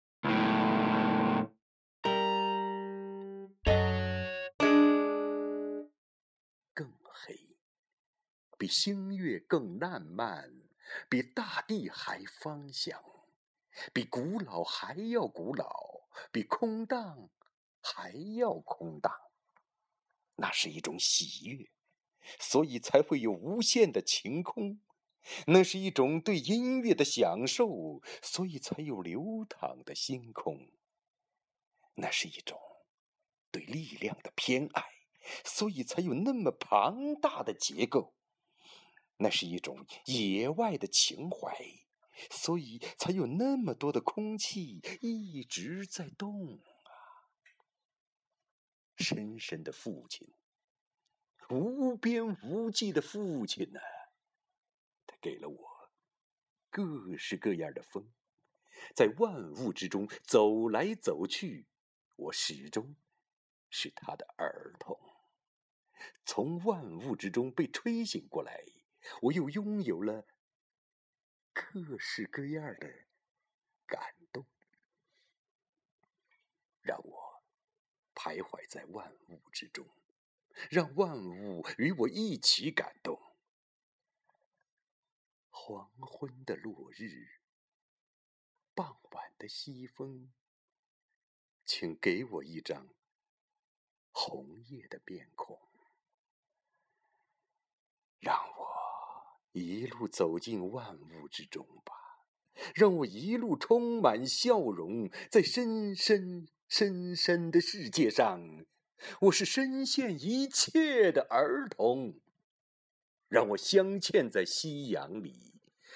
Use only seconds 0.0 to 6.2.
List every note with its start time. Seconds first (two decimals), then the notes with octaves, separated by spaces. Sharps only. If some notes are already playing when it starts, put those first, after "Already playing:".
0.24 C#2 A2
2.05 G3 A#4 A#5
3.67 F#2 A4 C#5 D#5 F#5
4.60 G#3 D4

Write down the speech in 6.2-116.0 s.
更黑，比星月更烂漫，比大地还芳香，比古老还要古老，比空荡还要空荡。那是一种喜悦，所以才会有无限的晴空；那是一种对音乐的享受，所以才有流淌的星空。那是一种对力量的偏爱，所以才有那么庞大的结构；那是一种野外的情怀，所以才有那么多的空气一直在动啊！深深的父亲，无边无际的父亲呢？给了我各式各样的风，在万物之中走来走去。我始终是他的儿童，从万物之中被吹醒过来，我又拥有了各式各样的感动，让我徘徊在万物之中，让万物与我一起感动。黄昏的落日，傍晚的西风。请给我一张红叶的面孔，让我一路走进万物之中吧，让我一路充满笑容，在深深深深的世界上，我是深陷一切的儿童。让我镶嵌在夕阳里，